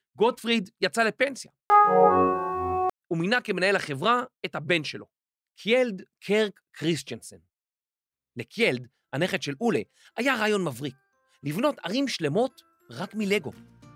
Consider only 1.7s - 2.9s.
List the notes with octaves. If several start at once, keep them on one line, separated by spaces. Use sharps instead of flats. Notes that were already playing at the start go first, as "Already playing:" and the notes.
Already playing: G#4
D#3 F#3
G#4
F#2 F#4
F3
F2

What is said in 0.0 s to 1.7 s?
גוטפריד יצא לפנסיה.